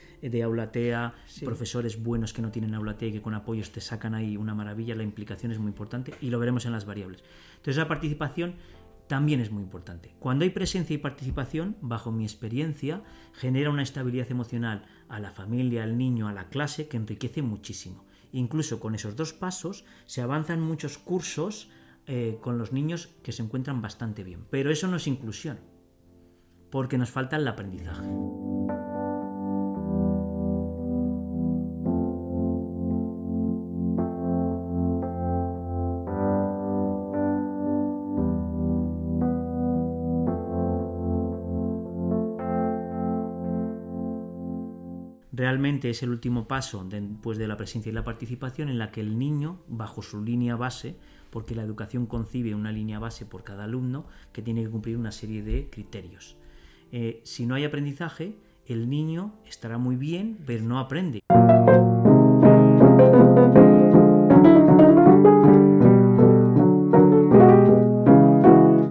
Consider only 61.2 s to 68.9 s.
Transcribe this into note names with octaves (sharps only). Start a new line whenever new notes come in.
A#2 F#3 F5
E5
A#2 F#3 C5
C3 D#3 G#3
C3 D#3 G#3 D#4
C3 F3 G#3 C#4
C4
B3
C3 F3 G#3 C4
B3
D3 F3 G#3 C4
D3 F3 G#3
D3 F#3 C#4
E4
D#4
D3 F#3
D#4
E4
F4
D3 G3 F#4
G#4
D3 G3
B2 G3
B2 G3 A4
D3 F#3
D3 F#3 A#4
A4
B2 G#3 G4
F#4
G4
B2 G#3
C#3 E3 G#3
C#3 E3 G#3 F#4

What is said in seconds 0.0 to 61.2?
de aulatea, profesores buenos que no tienen aulatea y que con apoyos te sacan ahí una maravilla, la implicación es muy importante y lo veremos en las variables. Entonces la participación también es muy importante. Cuando hay presencia y participación, bajo mi experiencia, genera una estabilidad emocional a la familia, al niño, a la clase que enriquece muchísimo. Incluso con esos dos pasos se avanzan muchos cursos eh, con los niños que se encuentran bastante bien. Pero eso no es inclusión, porque nos falta el aprendizaje. realmente es el último paso después de la presencia y la participación en la que el niño, bajo su línea base, porque la educación concibe una línea base por cada alumno que tiene que cumplir una serie de criterios. Eh, si no hay aprendizaje, el niño estará muy bien, pero no aprende.